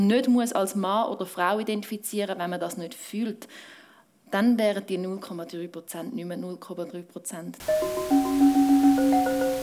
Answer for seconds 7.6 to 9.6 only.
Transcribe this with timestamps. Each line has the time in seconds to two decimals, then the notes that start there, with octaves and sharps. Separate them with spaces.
7.68 D#5
7.82 F#4
7.97 F#4
8.11 C#4
8.25 F#4
8.40 C#4
8.55 C#4
8.69 C#4
8.84 C#4
8.98 C5
9.12 F#5
9.26 C5
9.41 C5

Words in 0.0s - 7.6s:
nicht muss als Mann oder Frau identifizieren muss, wenn man das nicht fühlt, dann wären die 0,3 Prozent nicht mehr 0,3 Prozent.